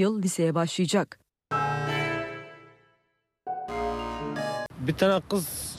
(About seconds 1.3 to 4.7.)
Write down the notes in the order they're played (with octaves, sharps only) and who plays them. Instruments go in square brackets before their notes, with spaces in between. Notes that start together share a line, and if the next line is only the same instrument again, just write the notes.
[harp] A#1 [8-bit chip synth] D3 [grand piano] G#5 E6 G6
[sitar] E4 A4
[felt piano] F#5
[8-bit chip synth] A#1 A#2 [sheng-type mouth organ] D#4 F4 [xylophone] G#4 F5
[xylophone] F7
[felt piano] D3 A3
[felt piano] B2 [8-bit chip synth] D5 G#5 [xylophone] D#5 G#6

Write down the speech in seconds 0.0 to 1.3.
yıl liseye başlayacak.